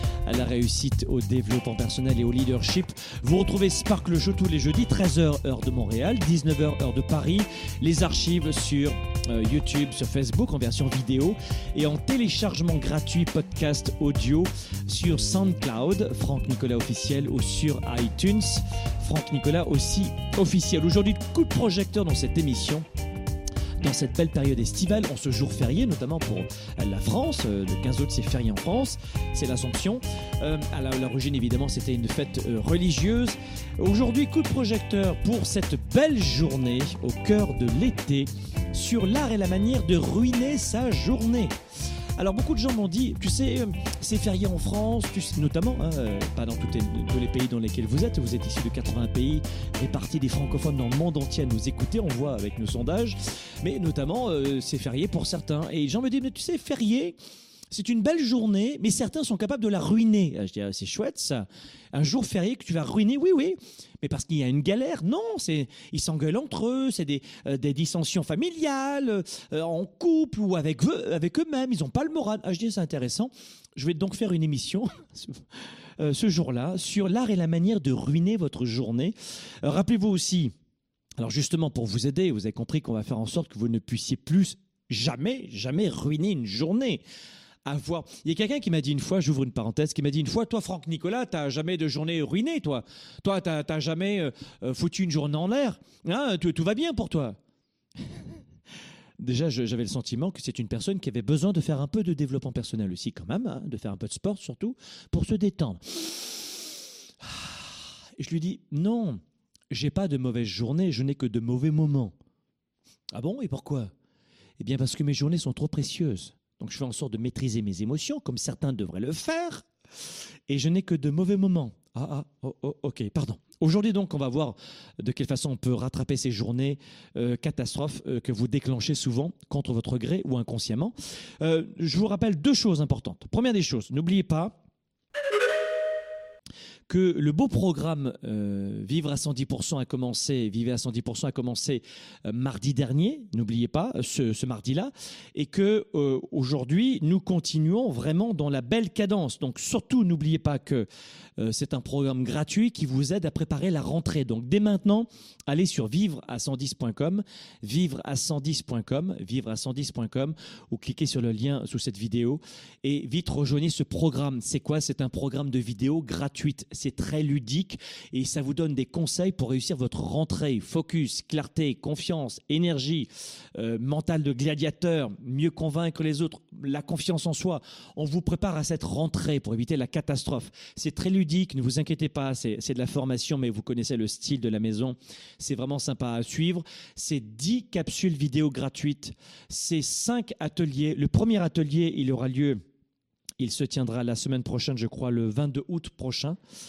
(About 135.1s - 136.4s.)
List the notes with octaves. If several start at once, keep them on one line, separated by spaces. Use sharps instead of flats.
D5
C#5
G#4
B4
D#5